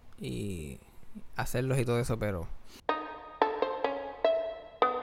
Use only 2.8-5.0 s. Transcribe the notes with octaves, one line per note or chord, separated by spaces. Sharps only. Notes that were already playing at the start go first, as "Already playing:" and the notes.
D#4
A4
C5
C#4
E5
B3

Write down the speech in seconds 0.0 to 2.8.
y hacerlos y todo eso, pero